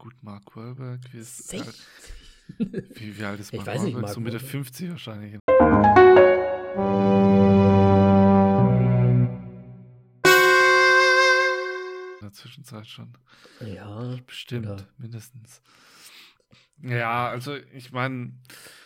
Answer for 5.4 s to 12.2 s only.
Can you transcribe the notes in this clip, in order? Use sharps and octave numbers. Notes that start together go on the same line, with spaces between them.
C5
D#2
G#2
G#5
F#4
C#5
A1 G2 G3 B4
B1 B2
F#4 C5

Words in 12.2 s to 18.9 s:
der Zwischenzeit schon. Ja. Bestimmt, oder? mindestens. Ja, also ich meine,